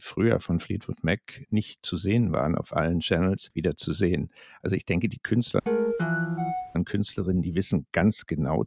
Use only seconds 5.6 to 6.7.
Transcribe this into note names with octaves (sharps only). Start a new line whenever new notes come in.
G#3 A3 A#4 F#5
E3 F3 F#6
F#5